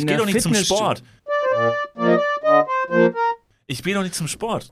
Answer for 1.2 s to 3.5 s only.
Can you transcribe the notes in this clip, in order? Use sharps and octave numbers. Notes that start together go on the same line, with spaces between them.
D5
C5
A#2 D5
F3 A#3 D5
D#5
D5
D3 D#5
C5
F3 A#3 C5
A#4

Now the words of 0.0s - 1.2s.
Ich gehe doch nicht zum Sport.